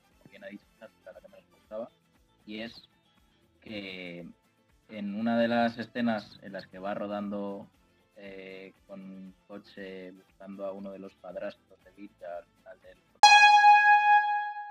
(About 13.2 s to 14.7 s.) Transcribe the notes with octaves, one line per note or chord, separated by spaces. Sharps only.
G#5